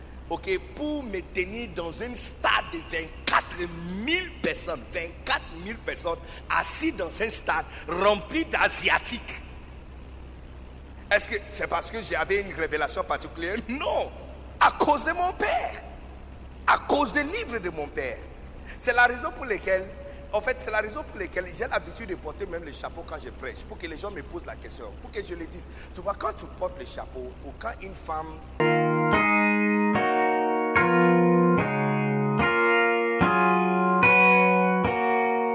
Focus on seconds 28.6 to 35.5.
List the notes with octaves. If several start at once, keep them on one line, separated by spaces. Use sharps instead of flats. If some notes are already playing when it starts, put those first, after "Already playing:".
Already playing: D#3 A#3 F4 A#4
G#3 D#4 G#4
A#3 D#4 F#4 C#5
F3 B3 F4 A#4 C#5
C#3 G#3 D#4 F#4 C#5
A#3 C#4 F4 A#4
F#3 C#4 F4 G#4
F#3 C#4 F#4 B4
A#3 C#4 F#4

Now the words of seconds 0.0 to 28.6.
ok, pour me tenir dans un stade de 24 000 personnes, 24 000 personnes assis dans un stade rempli d'Asiatiques. Est-ce que c'est parce que j'avais une révélation particulière? Non, à cause de mon père, à cause des livres de mon père. C'est la raison pour laquelle, en fait, c'est la raison pour laquelle j'ai l'habitude de porter même le chapeau quand je prêche, pour que les gens me posent la question, pour que je les dise. Tu vois, quand tu portes le chapeau, ou quand une femme